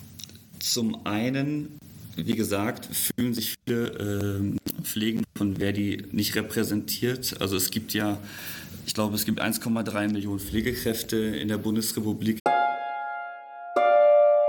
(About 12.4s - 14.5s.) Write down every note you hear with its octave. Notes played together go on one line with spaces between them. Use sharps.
F5 G#5
D5 F5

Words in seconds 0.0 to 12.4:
zum einen wie gesagt, fühlen sich viele äh, Pflegen von Verdi nicht repräsentiert. Also es gibt ja, ich glaube, es gibt 1,3 Millionen Pflegekräfte in der Bundesrepublik.